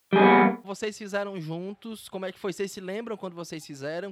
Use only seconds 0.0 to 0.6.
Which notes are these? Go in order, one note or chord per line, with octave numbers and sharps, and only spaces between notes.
G3 A#3 B3 D4 G#4